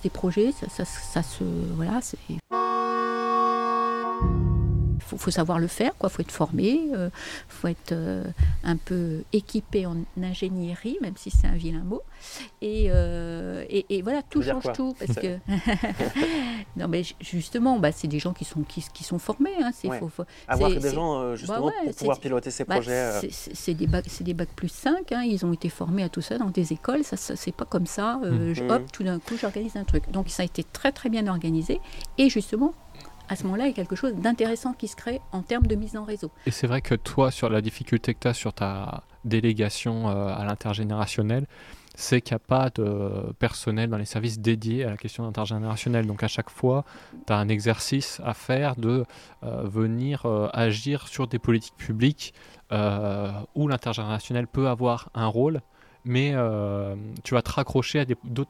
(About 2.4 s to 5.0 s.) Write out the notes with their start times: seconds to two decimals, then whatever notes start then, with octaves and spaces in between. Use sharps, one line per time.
2.52 A#3 F#4
4.21 G#1 C#2 F3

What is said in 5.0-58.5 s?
faut, faut, savoir le faire, quoi. Faut être formé, il faut être un peu équipé en ingénierie même si c'est un vilain mot. Et, euh, et, voilà, tout change tout. Parce que. non, mais justement, bah, c'est des gens qui sont, qui, qui sont formés. Hein, c'est, faut, Avoir des gens, euh, justement, bah pour pouvoir piloter ces bah, projets. Euh. C'est, des bacs, c'est des bacs plus 5. Hein, ils ont été formés à tout ça dans des écoles. Ça, c'est pas comme ça. Mmh. Hop, mmh. tout d'un coup, j'organise un truc. Donc, ça a été très, très bien organisé. Et justement, à ce moment-là, il y a quelque chose d'intéressant qui se crée en termes de mise en réseau. Et c'est vrai que toi, sur la difficulté que tu as sur ta délégation euh, à l'intergénérationnel, c'est qu'il n'y a pas de personnel dans les services dédiés à la question intergénérationnelle. Donc à chaque fois, tu as un exercice à faire de euh, venir euh, agir sur des politiques publiques où l'intergénérationnel peut avoir un rôle, mais tu vas te raccrocher à d'autres